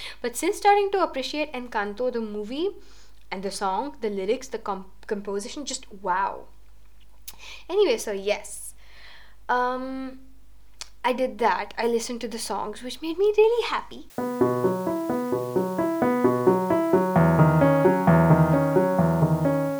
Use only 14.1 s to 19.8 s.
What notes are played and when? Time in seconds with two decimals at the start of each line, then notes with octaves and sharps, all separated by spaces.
14.18 B3
14.41 B2
14.64 F#3
14.87 E4
15.09 B3
15.32 B2
15.56 F#3
15.78 E4
16.02 B3
16.24 B2
16.47 F#3
16.70 E4
16.93 F#3
17.16 E2
17.39 D#3
17.61 C#4
17.85 F#3
18.07 E2
18.30 D#3
18.53 C#4
18.76 F#3
18.99 E2
19.22 D#3
19.45 C#4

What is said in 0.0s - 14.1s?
But since starting to appreciate encanto the movie and the song the lyrics the comp- composition just wow. Anyway so yes. Um I did that. I listened to the songs, which made me really happy.